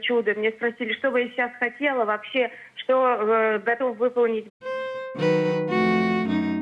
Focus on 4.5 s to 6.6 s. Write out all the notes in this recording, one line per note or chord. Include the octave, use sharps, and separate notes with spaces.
C5
D#3 F#3 B4
F2 A3 F#4
F#2 D#4